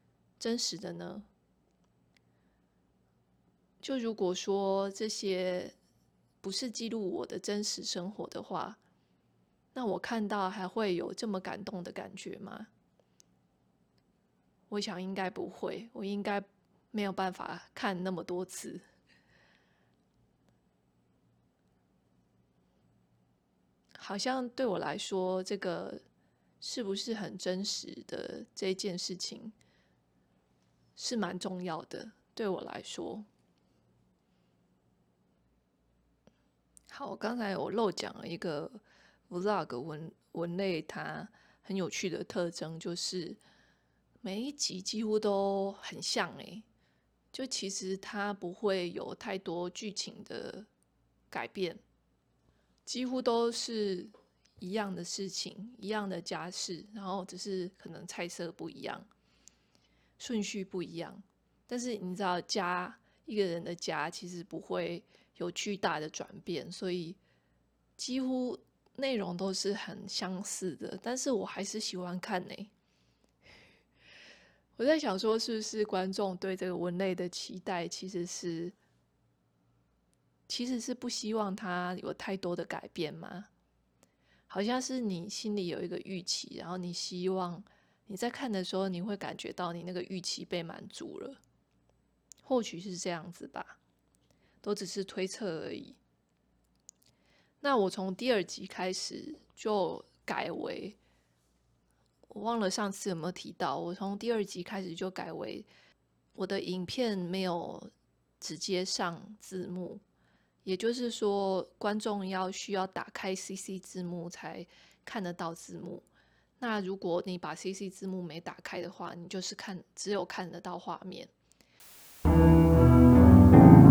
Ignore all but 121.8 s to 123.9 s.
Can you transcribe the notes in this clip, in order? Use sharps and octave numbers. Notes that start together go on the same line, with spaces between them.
D#2 E3 D4
B2 E4
E2 G2 F#3 D4
A1 C#3 E3 B3 C4 D4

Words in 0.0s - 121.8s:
真实的呢？就如果说这些不是记录我的真实生活的话。那我看到还会有这么感动的感觉吗？我想应该不会，我应该没有办法看那么多次。好像对我来说，这个是不是很真实的这件事情是蛮重要的。对我来说，好，我刚才我漏讲了一个。Vlog 文文类它 很有趣的特征就是每一集几乎都很像诶，就其实它不会有太多剧情的改变，几乎都是一样的事情，一样的家事，然后只是可能菜色不一样，顺序不一样。但是你知道，家一个人的家其实不会有巨大的转变，所以。几乎内容都是很相似的，但是我还是喜欢看呢。我在想说，是不是观众对这个文类的期待其实是，其实是不希望它有太多的改变吗？好像是你心里有一个预期，然后你希望你在看的时候，你会感觉到你那个预期被满足了，或许是这样子吧，都只是推测而已。那我从第二集开始就改为，我忘了上次有没有提到，我从第二集开始就改为我的影片没有直接上字幕。也就是说，观众要需要打开 CC 字幕才 看得到字幕。那如果你把 CC 字幕没打开的话，你就是看只有看得到画面。